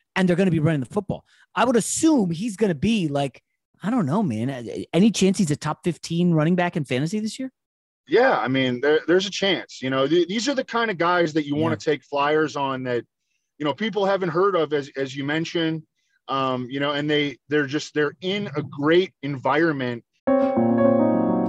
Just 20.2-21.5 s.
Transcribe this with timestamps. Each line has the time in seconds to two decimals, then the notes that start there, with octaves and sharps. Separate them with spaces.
20.27 C4 C#5
20.42 C4
20.57 A#2
20.70 C4
20.78 C#5
20.84 C4 C5
20.99 D#4
21.13 F#3
21.28 F#3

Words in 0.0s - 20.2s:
and they're going to be running the football. I would assume he's going to be like, I don't know, man. Any chance he's a top 15 running back in fantasy this year? Yeah, I mean, there, there's a chance. You know, th- these are the kind of guys that you yeah. want to take flyers on that, you know, people haven't heard of, as as you mentioned. Um, you know, and they they're just they're in a great environment